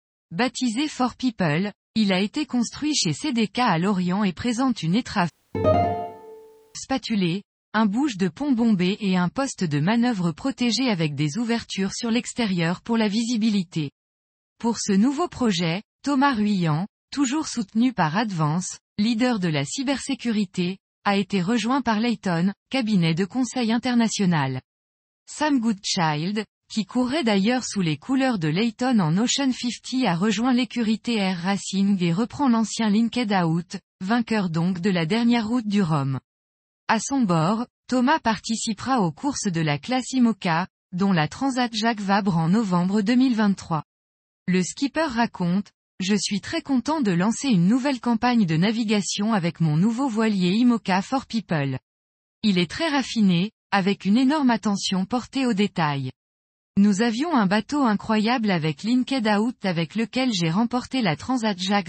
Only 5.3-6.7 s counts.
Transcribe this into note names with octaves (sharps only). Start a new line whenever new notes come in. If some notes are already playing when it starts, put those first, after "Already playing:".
A4
D#5
F5
A4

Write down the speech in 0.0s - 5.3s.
Baptisé Fort People, il a été construit chez CDK à Lorient et présente une étrave